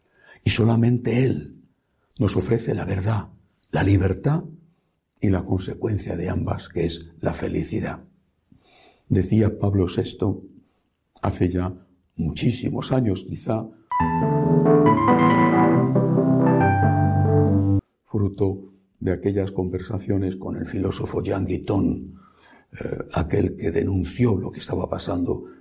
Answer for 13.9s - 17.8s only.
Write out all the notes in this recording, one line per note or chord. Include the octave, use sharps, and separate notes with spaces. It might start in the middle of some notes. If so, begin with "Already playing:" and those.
B5
E2 A5
D3 A3
E2
D3 A3
A2 B5
C6
E3 G3 B3 B5
C6
A2 B5
E3 G3 B3
C3
E3 G3
C3
E3 G3
A5
G2 G5
D3 A3
G2
D3 A3
G2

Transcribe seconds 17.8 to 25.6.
fruto de aquellas conversaciones con el filósofo Jean Guiton, eh, aquel que denunció lo que estaba pasando